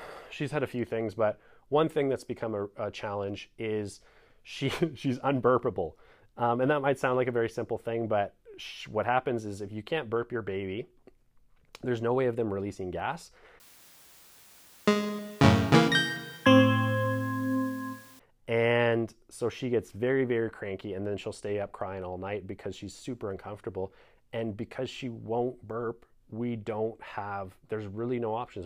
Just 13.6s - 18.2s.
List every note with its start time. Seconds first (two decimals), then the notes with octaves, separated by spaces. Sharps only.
14.87 G#3
15.41 F#2 A2 C#3
15.73 C#3 E3 A#3
15.92 G6 A#6
16.46 A2 C4 C6 G#6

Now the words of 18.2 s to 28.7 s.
And so she gets very, very cranky, and then she'll stay up crying all night because she's super uncomfortable. And because she won't burp, we don't have, there's really no options.